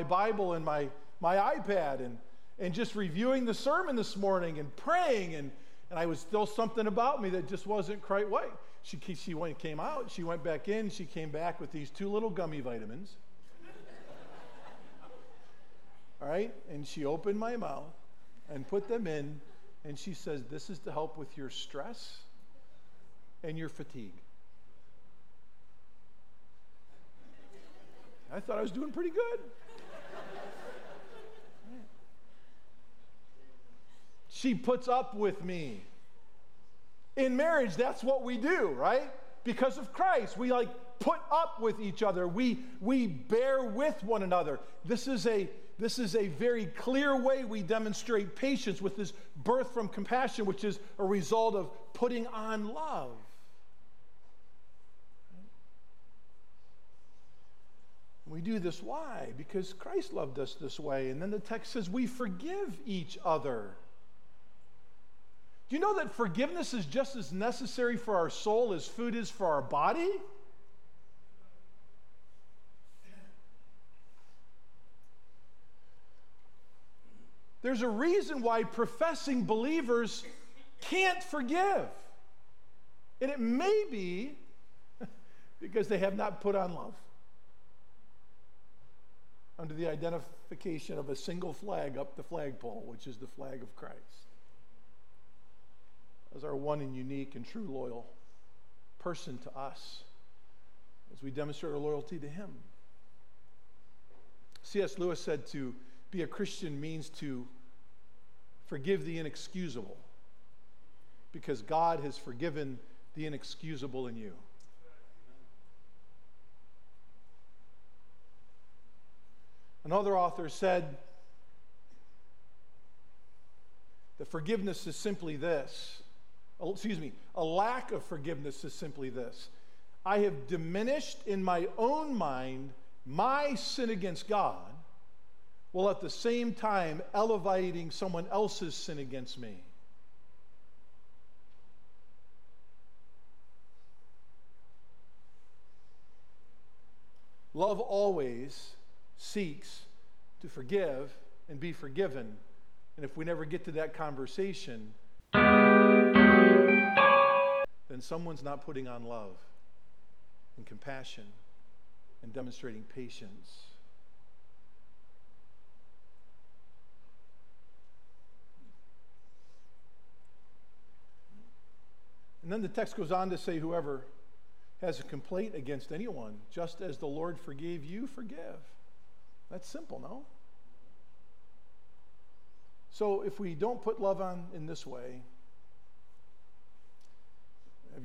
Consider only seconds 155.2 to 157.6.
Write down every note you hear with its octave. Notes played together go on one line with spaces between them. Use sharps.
G#3 B3 G4
F#3 G#3 B3 G4 C#5
G5
C#5 G#5 B5 C#6 D6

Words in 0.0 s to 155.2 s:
Bible, and my, my iPad, and, and just reviewing the sermon this morning and praying and and I was still something about me that just wasn't quite right. She, she went, came out, she went back in, she came back with these two little gummy vitamins. All right? And she opened my mouth and put them in, and she says, This is to help with your stress and your fatigue. I thought I was doing pretty good. She puts up with me. In marriage, that's what we do, right? Because of Christ, we like put up with each other. We we bear with one another. This is a this is a very clear way we demonstrate patience with this birth from compassion, which is a result of putting on love. We do this why? Because Christ loved us this way. And then the text says we forgive each other. Do you know that forgiveness is just as necessary for our soul as food is for our body? There's a reason why professing believers can't forgive. And it may be because they have not put on love under the identification of a single flag up the flagpole, which is the flag of Christ as our one and unique and true loyal person to us as we demonstrate our loyalty to Him. C.S. Lewis said to be a Christian means to forgive the inexcusable because God has forgiven the inexcusable in you. Another author said that forgiveness is simply this Oh, excuse me, a lack of forgiveness is simply this I have diminished in my own mind my sin against God, while at the same time elevating someone else's sin against me. Love always seeks to forgive and be forgiven. And if we never get to that conversation,